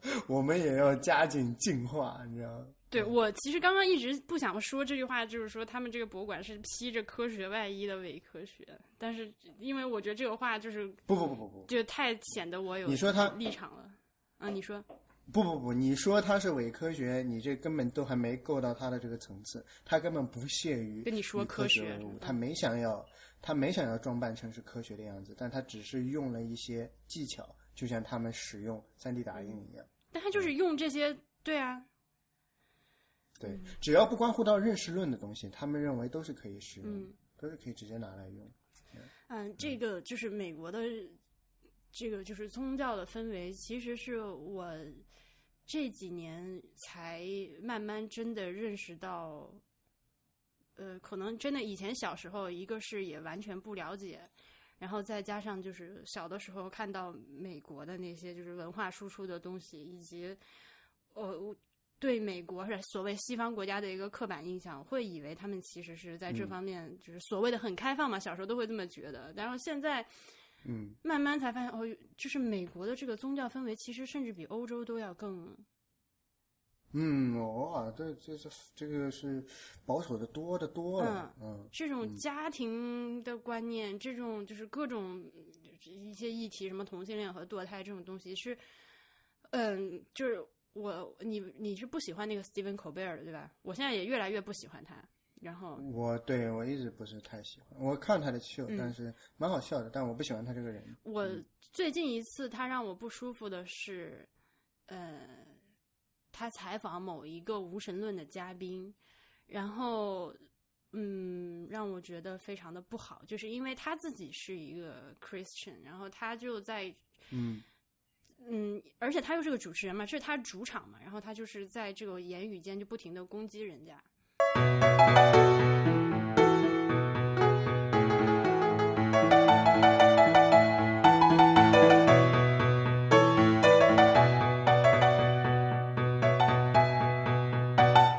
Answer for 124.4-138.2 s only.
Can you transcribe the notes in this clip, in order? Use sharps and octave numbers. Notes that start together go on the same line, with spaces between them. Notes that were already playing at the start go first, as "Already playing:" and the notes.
Already playing: C#5 E5
B2
B2 C#5 E5
E5 G#5
B2
D5 F#5
B2 F#4 A4
B2
E3
A2
E3 F#4 A4
E3
B2
B2
F#4
B2 G#4
B2
A2 G#4
G#4
A2
G#4
E3 F#4
G#4
A2
G#4
A2
C#5 E5
E3
D5 F#5
A2 F#5 A5
E5 G#5
A2
D5 F#5
A2 D5 F#5
E5 G#5
E3
D5 F#5
A2 E5 G#5
A2
E3 F#5 A5
G#5 B5
E3
F#5 A5
A2 F#5 A5
B4 D5
E3
D5 F#5
B2 C#5 E5
B2
B2
B2
E3 A4 C#5
A2
E3 B4 D5
C#5 E5
A2
D5 F#5
B2 E5 G#5
B2
B2 D5 F#5
C#5 E5
B2
D5 F#5
B2
B2
B2
B2
B2 C#5 E5
F#5 A5
B2
B2 E5 G#5
B2
B2
B2
B2 D5 F#5
F#5 A5